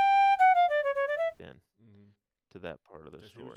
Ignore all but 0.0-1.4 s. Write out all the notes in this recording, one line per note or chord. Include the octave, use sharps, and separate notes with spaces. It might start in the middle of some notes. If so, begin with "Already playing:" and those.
Already playing: G5
F#5
F5
D5
C#5
C#5
D5
E5